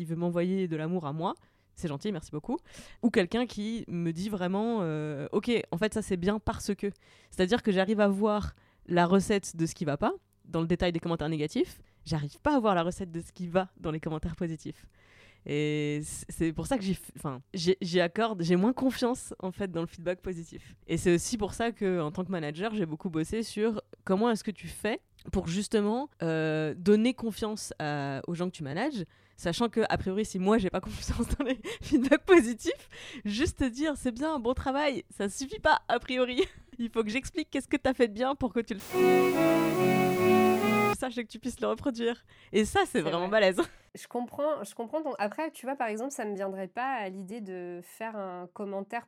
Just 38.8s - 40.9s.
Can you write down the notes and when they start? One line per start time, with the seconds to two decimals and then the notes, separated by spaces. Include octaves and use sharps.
38.91 C#3 F#3 B3 F#4
39.34 D#3 A3 C#4 E4
39.77 C#3 F#3 A3 F#4
40.19 A2 F#3 A3 C#4 F#4
40.61 B2 A3 G#4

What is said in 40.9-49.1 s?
saches et que tu puisses le reproduire. Et ça c'est vraiment balèze. Je comprends, je comprends. Après tu vois par exemple ça me viendrait pas à l'idée de faire un commentaire